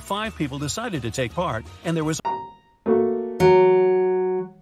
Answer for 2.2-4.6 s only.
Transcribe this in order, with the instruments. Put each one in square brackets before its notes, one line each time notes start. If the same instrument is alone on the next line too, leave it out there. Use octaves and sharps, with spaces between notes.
[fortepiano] A#5
A3 A#3 F#4
[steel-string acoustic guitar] F#3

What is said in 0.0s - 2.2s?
five people decided to take part, and there was